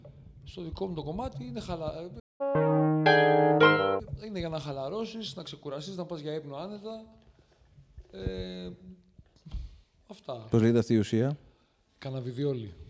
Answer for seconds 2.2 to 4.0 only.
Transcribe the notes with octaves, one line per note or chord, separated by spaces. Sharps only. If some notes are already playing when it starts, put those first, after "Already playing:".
C#4
D#3
D3 G#4 G5 G#5
G#2 A#4 C6 E6
G2